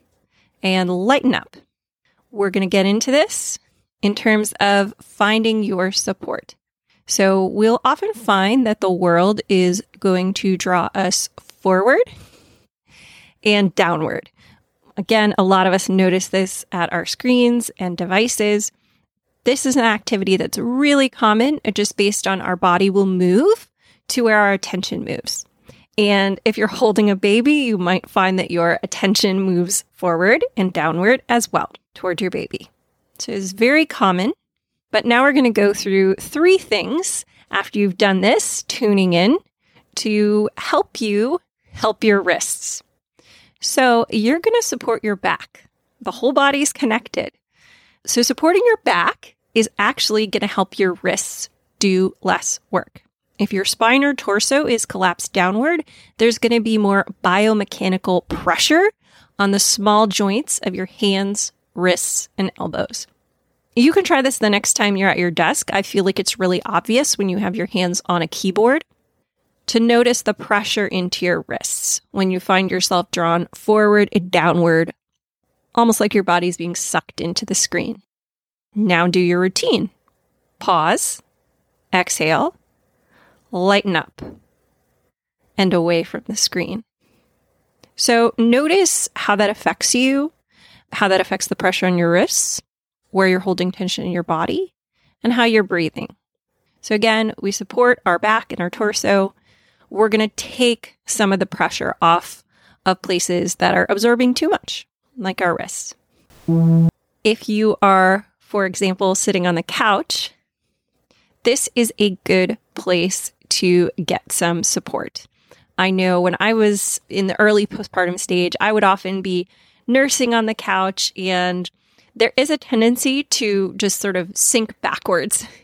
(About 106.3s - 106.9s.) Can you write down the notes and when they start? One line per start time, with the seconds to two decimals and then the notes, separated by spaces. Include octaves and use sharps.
106.48 E3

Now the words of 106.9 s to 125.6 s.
If you are, for example, sitting on the couch, this is a good place to get some support. I know when I was in the early postpartum stage, I would often be nursing on the couch, and there is a tendency to just sort of sink backwards